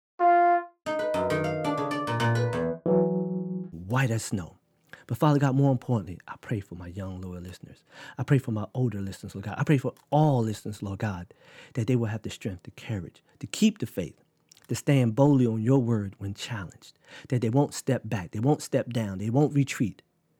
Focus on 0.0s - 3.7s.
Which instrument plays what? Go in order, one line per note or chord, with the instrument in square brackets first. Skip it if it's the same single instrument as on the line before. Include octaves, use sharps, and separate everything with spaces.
[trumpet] F4
[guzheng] D#4
B4
F#2
D#3
F5
D4
C#3
D5
A#2
A#2
B4
E2
[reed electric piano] E3 F#3